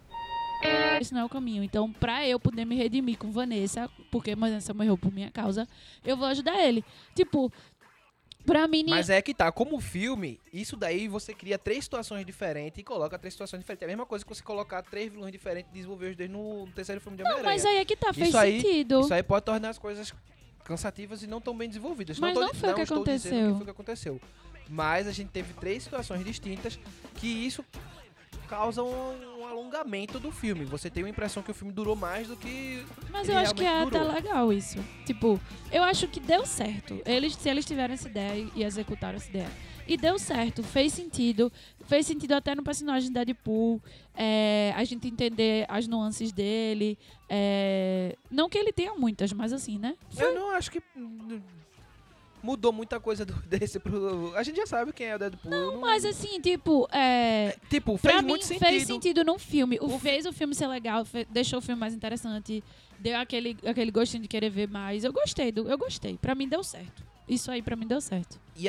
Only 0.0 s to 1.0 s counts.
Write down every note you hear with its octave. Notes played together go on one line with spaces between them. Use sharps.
A#5
D3 D#4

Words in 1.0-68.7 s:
esse não é o caminho. Então, pra eu poder me redimir com Vanessa, porque Vanessa morreu por minha causa, eu vou ajudar ele. Tipo, pra mim... Mas é que tá, como filme, isso daí você cria três situações diferentes e coloca três situações diferentes. É a mesma coisa que você colocar três vilões diferentes e desenvolver os dois no terceiro filme de Não, Homem-Aranha. mas aí é que tá, fez Isso aí- sentido. Isso aí pode tornar as coisas cansativas e não tão bem desenvolvidas. Mas tô não foi o que aconteceu. que foi o que aconteceu. Mas a gente teve três situações distintas que isso causa um, um alongamento do filme. Você tem uma impressão que o filme durou mais do que Mas eu acho que é realmente até durou. legal isso. Tipo, eu acho que deu certo. Eles, se eles tiveram essa ideia e executaram essa ideia. E deu certo, fez sentido. Fez sentido até no personagem da Deadpool. é, a gente entender as nuances dele. é, não que ele tenha muitas, mas assim, né? Eu não acho que mudou muita coisa do, desse pro. A gente já sabe quem é o Deadpool. Não, Mas assim, tipo, é, tipo, Pra fez mim, muito sentido. fez sentido no filme. O, O fi- fez o filme ser legal, deixou o filme mais interessante, deu aquele, aquele gostinho de querer ver mais. Eu gostei, do, eu gostei. Pra mim deu certo. Isso aí pra mim deu certo. E